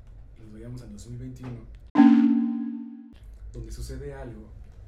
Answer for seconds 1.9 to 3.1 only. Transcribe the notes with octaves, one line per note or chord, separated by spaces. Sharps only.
A#3 C#4 D4